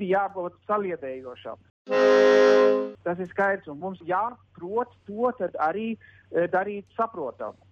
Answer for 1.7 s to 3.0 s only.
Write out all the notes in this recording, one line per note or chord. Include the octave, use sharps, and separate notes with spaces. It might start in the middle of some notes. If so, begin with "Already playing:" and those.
G#3 C4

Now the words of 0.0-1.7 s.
jābūt saliedējošam.